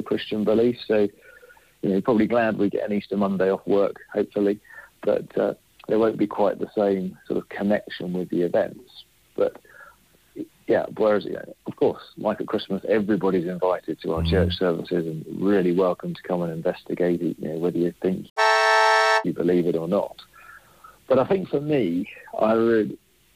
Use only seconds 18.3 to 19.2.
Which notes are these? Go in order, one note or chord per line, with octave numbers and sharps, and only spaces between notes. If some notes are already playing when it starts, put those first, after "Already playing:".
A4 E5 G5 A5 A#5 C#6